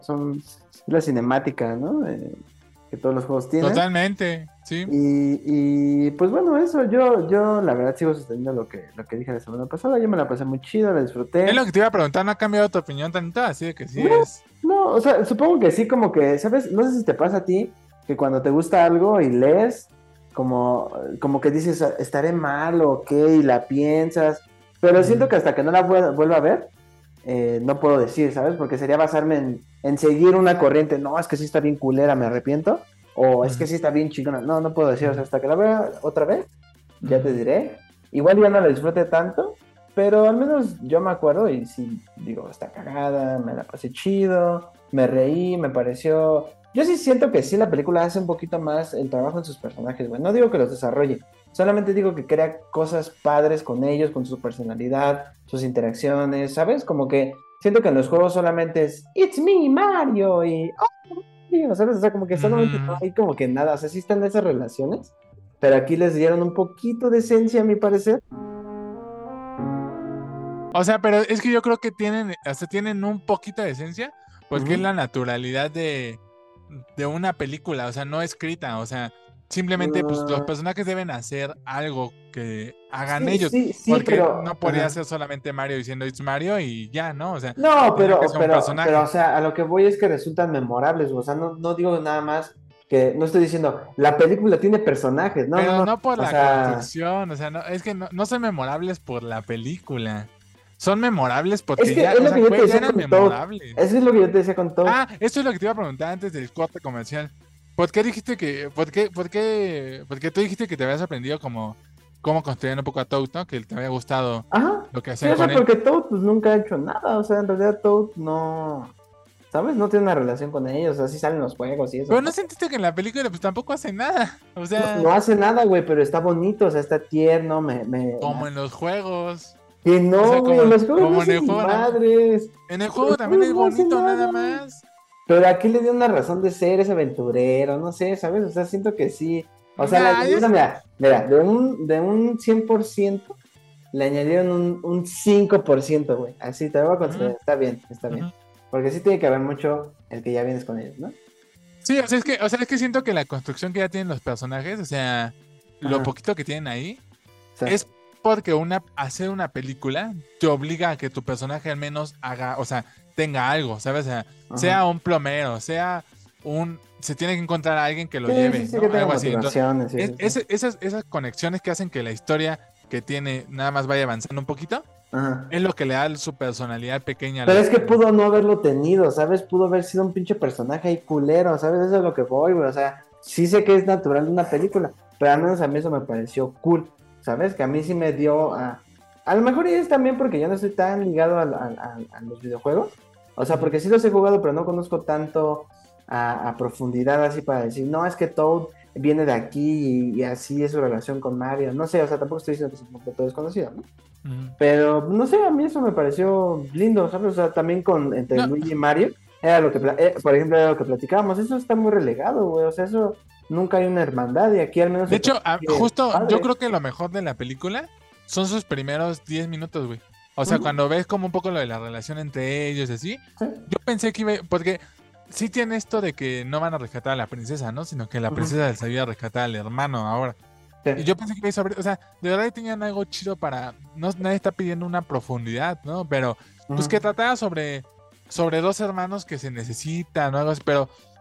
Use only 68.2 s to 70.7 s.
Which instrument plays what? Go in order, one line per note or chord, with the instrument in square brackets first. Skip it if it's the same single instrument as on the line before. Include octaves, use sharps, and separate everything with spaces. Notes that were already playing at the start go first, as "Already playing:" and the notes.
[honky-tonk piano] C3 [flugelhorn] G#3
[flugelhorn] G#3
A#3
C4
[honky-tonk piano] A#2 C#3 [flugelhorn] C#4
[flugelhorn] E4
F4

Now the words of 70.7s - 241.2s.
O sea, pero es que yo creo que tienen, hasta tienen un poquito de esencia, porque Ujú. es la naturalidad de, de una película, o sea, no escrita, o sea, simplemente pues los Ah. personajes deben hacer algo que hagan Sí, ellos, sí, sí, porque pero- no podría ajá. ser solamente Mario diciendo it's Mario y ya, ¿no? O sea, No, pero, que pero, pero, o sea, a lo que voy es que resultan memorables, o sea, no, no digo nada más que, no estoy diciendo, la película tiene personajes, no, pero no, no, por la sea- construcción, o sea, no, es que no, no son memorables por la película. Son memorables porque Es que ya, es sea, yo te decía eran con todo. memorables. Eso es lo que yo te decía con todo. Ah, esto es lo que te iba a preguntar antes del corte comercial. ¿Por qué dijiste que, por qué, por qué, porque tú dijiste que te habías aprendido como cómo construir un poco a Toad, ¿no? Que te había gustado Ajá, lo que sí, hacía o sea, con él. porque Toad pues nunca ha hecho nada, o sea, en realidad Toad no, ¿sabes? No tiene una relación con ellos, así salen los juegos y eso. Pero no sentiste que en la película pues tampoco hace nada. O sea, No, no hace nada, güey, pero está bonito, o sea, está tierno, me... me como en los juegos. Que no, o sea, güey, como- en los juegos como no en madres. En el juego también es bonito nada nada. más. Pero aquí le dio una razón de ser ese aventurero, no sé, ¿sabes? O sea, siento que sí. O sea, Nah, yo añadieron, mira, mira, de un, de un 100%, le añadieron un, un 5%, güey. Así te lo voy a considerar. Está bien, está bien. Porque sí tiene que haber mucho el que ya vienes con ellos, ¿no? Sí, o sea, es que, o sea, es que siento que la construcción que ya tienen los personajes, o sea, lo poquito que tienen ahí, es porque una, hacer una película te obliga a que tu personaje al menos haga, o sea, tenga algo, ¿sabes? O sea, sea un plomero, sea un... Se tiene que encontrar a alguien que lo Sí, lleve, sí, sí, ¿no? que tenga Algo así. Entonces, motivaciones, sí, es- sí, sí. ese- esas, esas conexiones que hacen que la historia que tiene nada más vaya avanzando un poquito, Ajá. es lo que le da su personalidad pequeña. Pero es que pudo no haberlo tenido, ¿sabes? Pudo haber sido un pinche personaje ahí culero, ¿sabes? Eso es lo que voy, güey. O sea, sí sé que es natural de una película, pero al menos a mí eso me pareció cool, ¿sabes? Que a mí sí me dio a... A lo mejor y es también porque yo no estoy tan ligado a, los videojuegos. O sea, porque sí los he jugado, pero no conozco tanto a, a profundidad así para decir, no, es que Toad viene de aquí y, y así es su relación con Mario. No sé, o sea, tampoco estoy diciendo que es un completo desconocido, ¿no? Pero no sé, a mí eso me pareció lindo, ¿sabes? O sea, también con entre No. Luigi y Mario, era lo que, eh, por ejemplo, era lo que platicábamos. Eso está muy relegado, güey. O sea, eso nunca hay una hermandad y aquí al menos. De hecho, a- consigue justo padre. yo creo que lo mejor de la película son sus primeros 10 minutos, güey. O sea, Ujú. cuando ves como un poco lo de la relación entre ellos y así, Sí. yo pensé que iba, porque sí tiene esto de que no van a rescatar a la princesa, ¿no? Sino que la princesa les ayuda a rescatar al hermano ahora. Sí. Y yo pensé que iba sobre, o sea, de verdad tenían algo chido para, no, nadie está pidiendo una profundidad, ¿no? Pero, pues que trataba sobre, sobre dos hermanos que se necesitan o algo así, pero